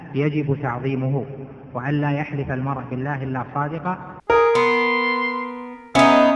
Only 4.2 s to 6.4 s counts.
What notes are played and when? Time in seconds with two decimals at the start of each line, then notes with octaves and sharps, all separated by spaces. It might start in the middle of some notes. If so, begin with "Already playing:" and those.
4.30 G#4 A#4
4.55 B3 C6
5.95 B3 C#4 D#4 G#4 E5